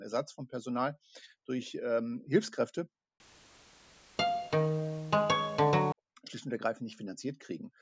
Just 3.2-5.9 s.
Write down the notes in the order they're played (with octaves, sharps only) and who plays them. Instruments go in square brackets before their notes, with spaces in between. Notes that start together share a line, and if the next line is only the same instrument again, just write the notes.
[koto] F5
D#3
G#3
C#5
D3
F#3